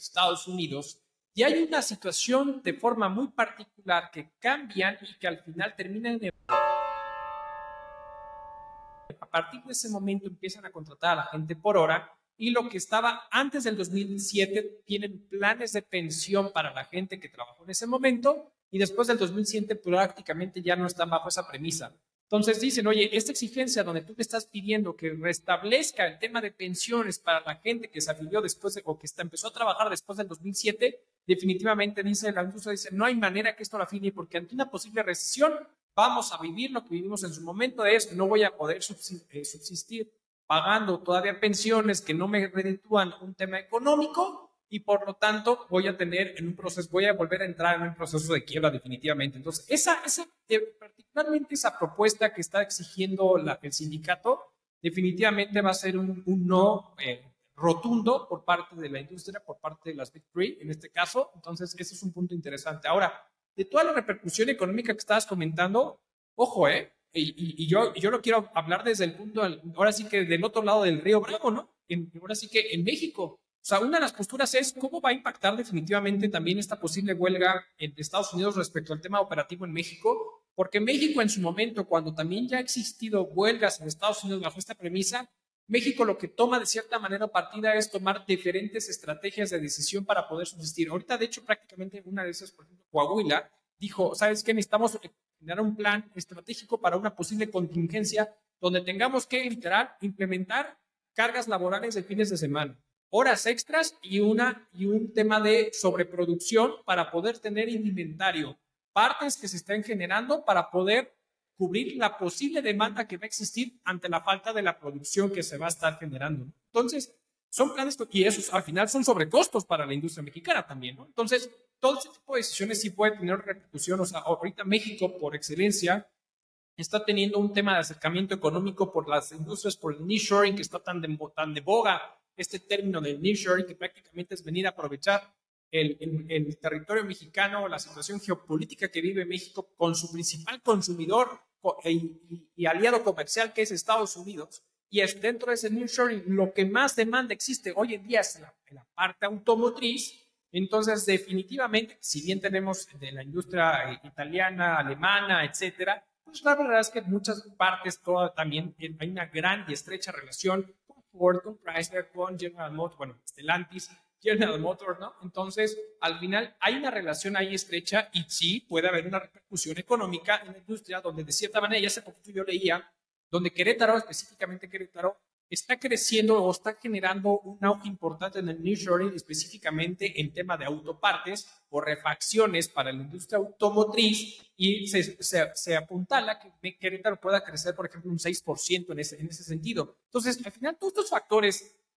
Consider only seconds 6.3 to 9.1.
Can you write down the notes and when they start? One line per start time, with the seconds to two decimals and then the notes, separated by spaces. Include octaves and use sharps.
6.49 C#5 D5 A5 C6 D#6 E6